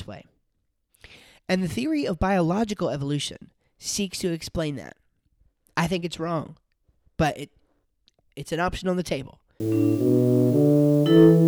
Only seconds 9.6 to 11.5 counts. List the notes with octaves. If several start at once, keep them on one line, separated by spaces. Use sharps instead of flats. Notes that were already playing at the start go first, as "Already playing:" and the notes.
Already playing: A2
D4
B2
D3
E3 E4 A4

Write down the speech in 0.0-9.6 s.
way? And the theory of biological evolution seeks to explain that. I think it's wrong, but it it's an option on the table.